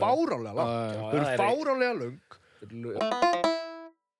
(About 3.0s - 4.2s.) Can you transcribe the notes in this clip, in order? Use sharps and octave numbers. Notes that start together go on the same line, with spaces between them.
A3
B3
F4
F3
E4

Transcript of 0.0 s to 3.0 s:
er bárálega langt Já, já. Já, þau eru er- fárálega löng. Já,